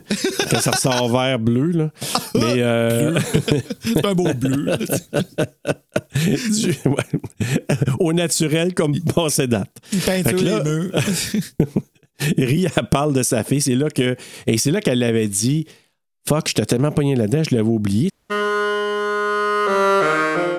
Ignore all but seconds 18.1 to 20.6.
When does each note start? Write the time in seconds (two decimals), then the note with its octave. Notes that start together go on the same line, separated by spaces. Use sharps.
18.31 G#3
19.67 G3
20.01 D#3
20.36 F3